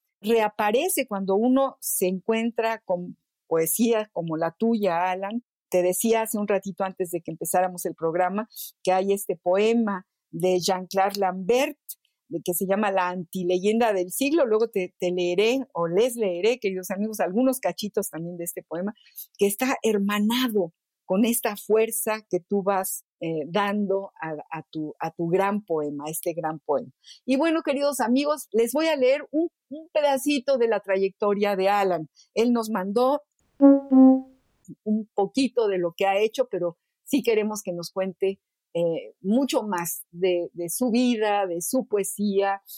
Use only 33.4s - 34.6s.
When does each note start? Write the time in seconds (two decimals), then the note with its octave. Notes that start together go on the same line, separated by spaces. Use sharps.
33.61 C#4
33.91 C4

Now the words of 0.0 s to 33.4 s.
reaparece cuando uno se encuentra con poesía como la tuya, Alan. Te decía hace un ratito antes de que empezáramos el programa que hay este poema de Jean-Claude Lambert que se llama La antileyenda del siglo. Luego te, leeré o les leeré, queridos amigos, algunos cachitos también de este poema, que está hermanado con esta fuerza que tú vas eh, dando a, tu, a tu gran poema, este gran poema. Y bueno, queridos amigos, les voy a leer un, un pedacito de la trayectoria de Alan. Él nos mandó